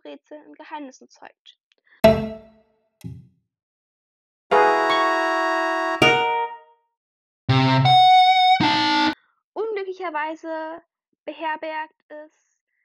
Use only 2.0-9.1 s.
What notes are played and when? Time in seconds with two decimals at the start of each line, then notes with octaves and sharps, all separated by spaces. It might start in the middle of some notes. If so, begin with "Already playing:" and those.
2.04 A3
4.51 E4 F#4 G#4 B4 F5 A#5
4.90 C#6
6.02 A#4 D#5 F#5
7.49 C3
7.85 F#5
8.61 D#4 A5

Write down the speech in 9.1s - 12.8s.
Unglücklicherweise beherbergt es